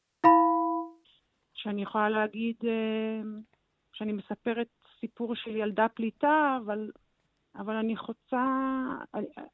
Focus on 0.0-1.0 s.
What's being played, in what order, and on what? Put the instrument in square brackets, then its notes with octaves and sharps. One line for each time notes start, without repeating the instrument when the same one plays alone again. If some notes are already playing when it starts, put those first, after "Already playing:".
[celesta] E4 F5 B5